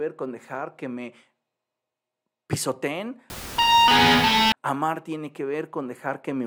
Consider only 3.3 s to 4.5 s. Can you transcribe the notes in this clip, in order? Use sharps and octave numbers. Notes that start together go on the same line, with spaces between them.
A#5
B3 G#4
A3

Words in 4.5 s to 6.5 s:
amar tiene que ver con dejar que me